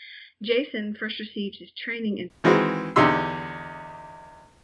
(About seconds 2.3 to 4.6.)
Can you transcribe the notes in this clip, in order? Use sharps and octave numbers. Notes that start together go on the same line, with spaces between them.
D#3 E3 G#3 C4 F#4
E2 D3 D#4 G4 C6 E6